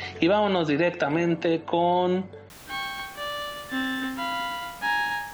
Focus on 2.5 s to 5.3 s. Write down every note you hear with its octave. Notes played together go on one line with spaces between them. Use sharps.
G5 C#6
D5
C4 A6
F5 B5
G#5 A#5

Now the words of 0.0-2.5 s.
Y vámonos directamente con